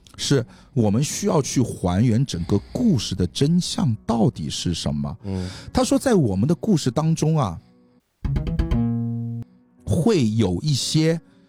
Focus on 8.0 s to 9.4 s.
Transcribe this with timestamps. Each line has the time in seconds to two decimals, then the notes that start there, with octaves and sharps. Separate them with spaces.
8.25 C#3
8.36 D#3
8.47 E3
8.59 E3
8.71 A#2